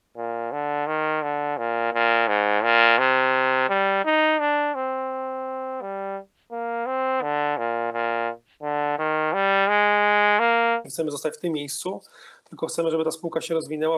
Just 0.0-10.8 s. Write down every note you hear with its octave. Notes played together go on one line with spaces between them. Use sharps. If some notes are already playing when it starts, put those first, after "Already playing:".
A#2
D3
D#3
D3
A#2
A#2
G#2
A#2
C3
G3
D#4
D4
C4
G3
A#3
C4
D3
A#2
A#2
D3
D#3
G3
G#3
A#3